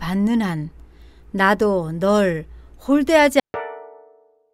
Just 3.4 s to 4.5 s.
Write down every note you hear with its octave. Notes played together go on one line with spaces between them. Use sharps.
A4 A#4 D5 E5 F#5